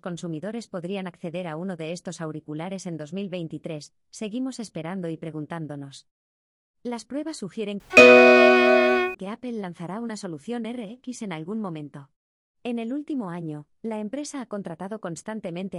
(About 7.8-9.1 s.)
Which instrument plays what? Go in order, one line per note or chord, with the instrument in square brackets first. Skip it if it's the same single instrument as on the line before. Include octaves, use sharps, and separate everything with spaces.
[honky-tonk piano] B3 [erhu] F#4 [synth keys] D#5 E5 [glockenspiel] D#7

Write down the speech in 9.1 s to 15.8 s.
que Apple lanzará una solución RX en algún momento. En el último año, la empresa ha contratado constantemente